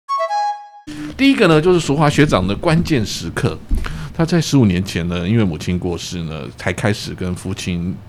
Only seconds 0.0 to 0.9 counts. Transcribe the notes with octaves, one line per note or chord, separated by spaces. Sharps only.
C#6
E5
G#5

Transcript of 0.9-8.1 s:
第一个呢，就是俗华学长的关键时刻，他在十五年前呢，因为母亲过世呢，才开始跟父亲。